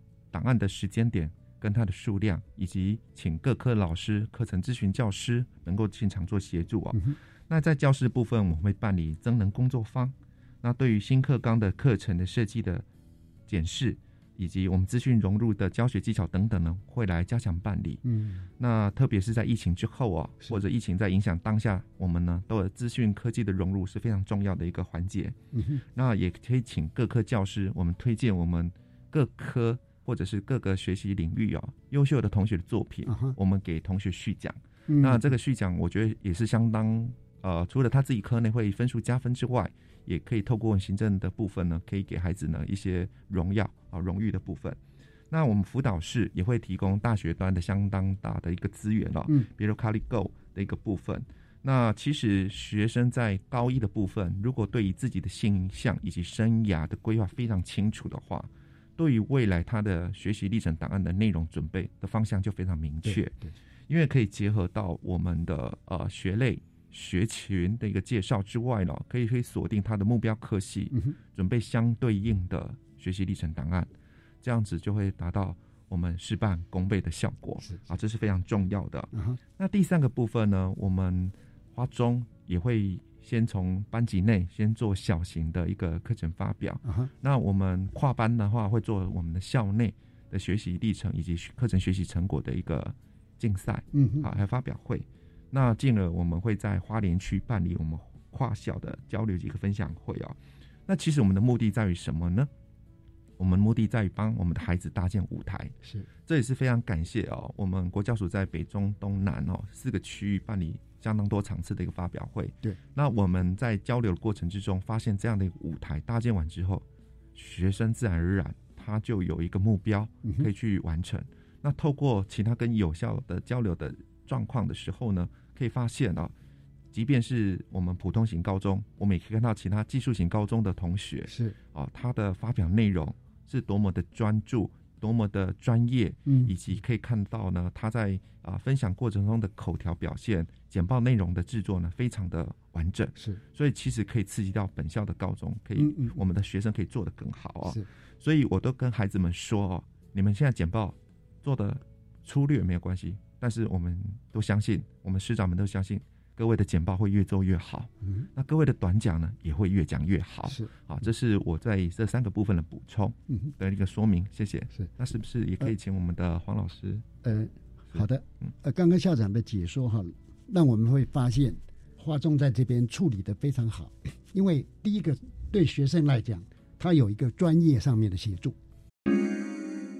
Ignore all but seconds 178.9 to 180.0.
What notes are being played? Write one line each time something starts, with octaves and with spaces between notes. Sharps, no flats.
G3 G#3 C4 C#4 D#4 F4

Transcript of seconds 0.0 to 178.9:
档案的时间点、跟他的数量，以及请各科老师、课程咨询教师能够现场做协助啊。那在教室部分，我们会办理增能工作坊。那对于新课纲的课程的设计的检视。以及我们资讯融入的教学技巧等等呢，会来加强办理。嗯，那特别是在疫情之后啊，或者疫情在影响当下，我们呢都有资讯科技的融入是非常重要的一个环节。嗯，那也可以请各科教师，我们推荐我们各科或者是各个学习领域啊优秀的同学的作品，我们给同学续讲。那这个续讲，我觉得也是相当呃，除了他自己科内会分数加分之外。也可以透过行政的部分呢，可以给孩子呢一些荣耀啊荣誉的部分。那我们辅导室也会提供大学端的相当大的一个资源了，嗯，比如 c a l i Go 的一个部分。那其实学生在高一的部分，如果对于自己的形象以及生涯的规划非常清楚的话，对于未来他的学习历程档案的内容准备的方向就非常明确。对，因为可以结合到我们的呃学类。学群的一个介绍之外呢，可以可以锁定他的目标课系，准备相对应的学习历程档案，这样子就会达到我们事半功倍的效果。是啊，这是非常重要的。那第三个部分呢，我们花中也会先从班级内先做小型的一个课程发表。那我们跨班的话，会做我们的校内的学习历程以及课程学习成果的一个竞赛，嗯，好，还有发表会。那进而我们会在花莲区办理我们跨校的交流及一个分享会哦。那其实我们的目的在于什么呢？我们目的在于帮我们的孩子搭建舞台。是，这也是非常感谢哦。我们国教署在北中东南哦四个区域办理相当多场次的一个发表会。对。那我们在交流的过程之中，发现这样的一个舞台搭建完之后，学生自然而然他就有一个目标可以去完成。那透过其他跟有效的交流的状况的时候呢，可以发现啊，即便是我们普通型高中，我们也可以看到其他技术型高中的同学是。啊，他的发表内容是多么的专注。多么的专业，嗯，以及可以看到呢，他在啊分享过程中的口条表现、简报内容的制作呢，非常的完整，是，所以其实可以刺激到本校的高中，可以，我们的学生可以做得更好哦。是，所以我都跟孩子们说哦，你们现在简报做的粗略没有关系，但是我们都相信，我们师长们都相信。各位的简报会越做越好，嗯，那各位的短讲呢也会越讲越好，是。好，这是我在这三个部分的补充，嗯，的一个说明，谢谢。是，那是不是也可以请我们的黄老师？呃，好的，嗯。呃，刚刚校长的解说哈，让我们会发现华中在这边处理的非常好，因为第一个对学生来讲，他有一个专业上面的协助，